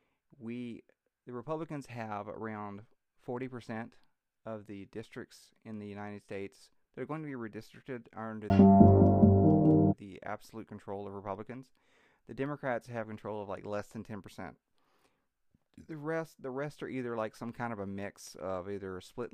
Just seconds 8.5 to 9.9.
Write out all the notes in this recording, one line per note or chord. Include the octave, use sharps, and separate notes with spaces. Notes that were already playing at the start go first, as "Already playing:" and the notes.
Already playing: G2
G3
G1
G2
G1
D#3
D#3